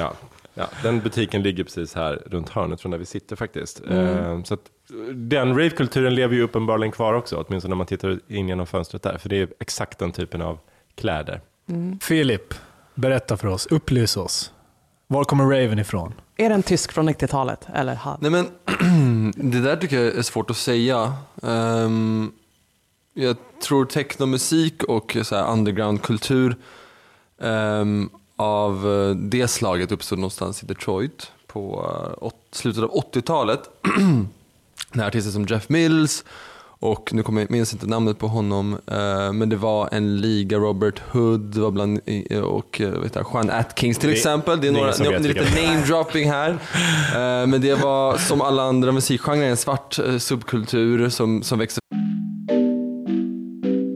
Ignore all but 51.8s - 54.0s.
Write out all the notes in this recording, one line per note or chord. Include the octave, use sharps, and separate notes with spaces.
E3 G#3 C#4
B3 D#4 G4 A#4 D5
G3 B3 E4
G3 C4 D#4 G4 B4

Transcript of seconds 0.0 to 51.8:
Ja. Ja, den butiken ligger precis här runt hörnet från där vi sitter faktiskt. Eh, Så att, den ravekulturen lever ju uppenbarligen kvar också, åtminstone när man tittar in genom fönstret där. För det är exakt den typen av kläder. Filip, berätta för oss. Upplys oss. Var kommer raven ifrån? Är den tysk från 90-talet? Eller? Nej men, det där tycker jag är svårt att säga. Ehm, jag tror technomusik och så här undergroundkultur ehm, av eh, det slaget uppstod någonstans i Detroit på åt, slutet av 80-talet. När artister som Jeff Mills Och nu kommer jag minns inte namnet på honom, eh, men det var en liga, Robert Hood var bland, och vet jag, Juan Atkins till Det- exempel. Det är, det några, det är lite name-dropping här. Eh, men det var som alla andra musikgenrer en svart eh, subkultur som, som växte